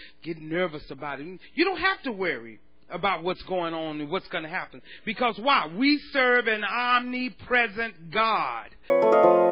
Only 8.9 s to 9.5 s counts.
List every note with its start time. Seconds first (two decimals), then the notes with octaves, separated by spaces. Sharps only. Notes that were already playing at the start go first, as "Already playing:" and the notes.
Already playing: F3 C4 B4 C#5
9.02 A3
9.12 D#5 F5
9.23 F3